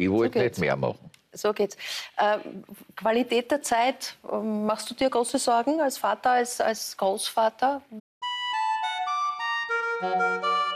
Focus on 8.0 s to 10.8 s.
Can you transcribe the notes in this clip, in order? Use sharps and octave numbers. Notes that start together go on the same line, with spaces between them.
B5
A5
F#5
D6
A#5
A#4
A#4
F#3
A#4
D5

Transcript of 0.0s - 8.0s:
Ich So wollte geht's. nicht mehr machen. So geht's. Ähm, Qualität der Zeit, ähm, machst du dir große Sorgen als Vater, als, als Großvater,